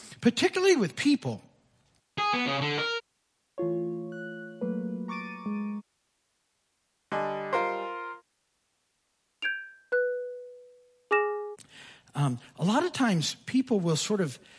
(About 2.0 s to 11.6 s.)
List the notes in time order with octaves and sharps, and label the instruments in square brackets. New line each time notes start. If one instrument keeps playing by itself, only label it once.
[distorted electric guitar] G#4
B3
C#3
D3
A#4
[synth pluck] E3 A3 F4 C#5
F#6
F#3 A3 A#3 B4
A#5 C#6 D6 A6 D7 D#7
G#3
[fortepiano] D3 [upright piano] G3 D#5 G#5
[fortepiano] F4 A#4 C5
[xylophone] G6 G#6 D7 F7
B4 F#6
G#4 G#5 D6 F6 A#6 E7